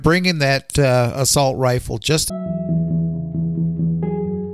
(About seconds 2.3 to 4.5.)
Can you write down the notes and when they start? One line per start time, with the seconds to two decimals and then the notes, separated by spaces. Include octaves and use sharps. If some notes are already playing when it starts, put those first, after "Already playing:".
Already playing: F#3 E5
2.46 E2
2.69 E2
2.91 E2
3.13 C#3
3.35 E2
3.58 E2
3.79 E2
4.03 F#3 G#4
4.25 F#2